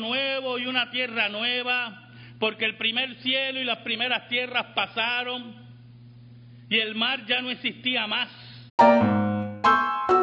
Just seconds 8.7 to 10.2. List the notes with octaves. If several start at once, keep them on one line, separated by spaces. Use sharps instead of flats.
A#3 D5 E5 G5 A#5
G#2
G#5 C6 C#6 E6 G6
F#4 E6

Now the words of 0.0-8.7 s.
nuevo y una tierra nueva, porque el primer cielo y las primeras tierras pasaron y el mar ya no existía más.